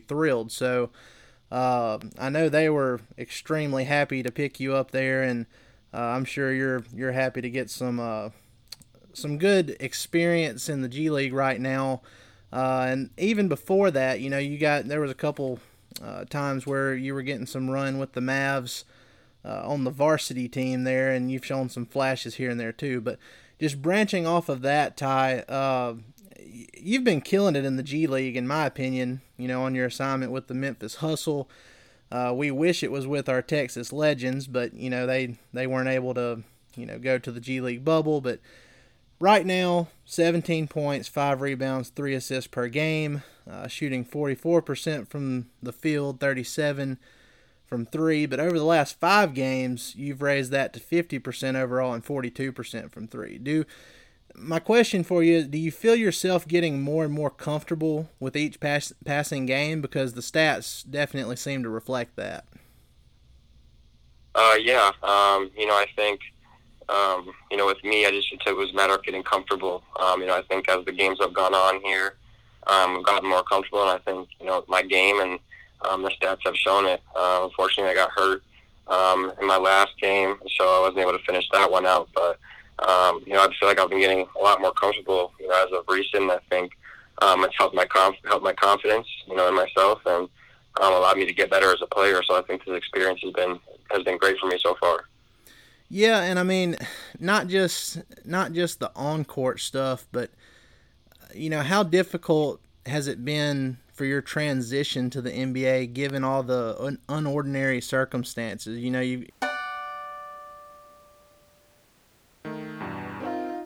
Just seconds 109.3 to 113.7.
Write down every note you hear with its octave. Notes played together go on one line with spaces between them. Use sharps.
D5 F#5
D#3 A3
E2 G2 B2
C4 D#4 F4 A#4